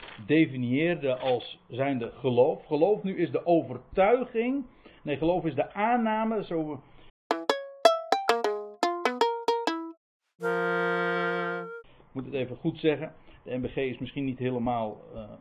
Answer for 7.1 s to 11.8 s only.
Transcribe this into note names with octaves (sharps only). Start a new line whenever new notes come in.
E3
C#5
E5
G5
A#3
G#3
F4
B3
A#4
A#4
E4
F3 A#4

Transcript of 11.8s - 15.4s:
moet het even goed zeggen. MBG is misschien niet helemaal uh,